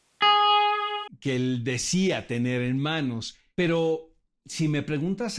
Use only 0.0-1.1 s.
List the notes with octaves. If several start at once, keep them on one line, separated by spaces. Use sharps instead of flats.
G#4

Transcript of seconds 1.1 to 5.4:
que él decía tener en manos, pero si me preguntas